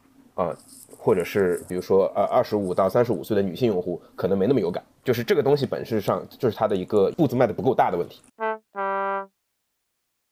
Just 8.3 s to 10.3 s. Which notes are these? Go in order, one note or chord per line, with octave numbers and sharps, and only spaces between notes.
A3
G3